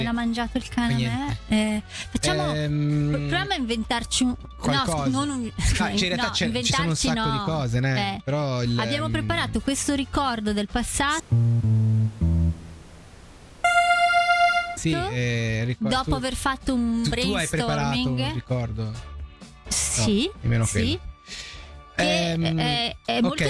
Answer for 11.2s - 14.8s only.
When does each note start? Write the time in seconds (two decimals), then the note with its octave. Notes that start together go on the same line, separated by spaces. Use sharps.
11.32 A#2
11.63 A2
12.21 E2
13.64 F5